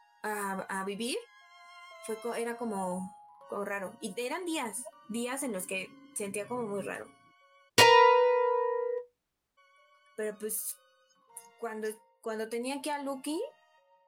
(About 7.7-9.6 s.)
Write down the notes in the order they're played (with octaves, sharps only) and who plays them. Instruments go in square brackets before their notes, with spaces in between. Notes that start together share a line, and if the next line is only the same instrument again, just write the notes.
[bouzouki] A#4 B4 G5 A#5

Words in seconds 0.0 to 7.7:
a, vivir, fue, era como, raro. Y eran días, días en los que sentía como muy raro.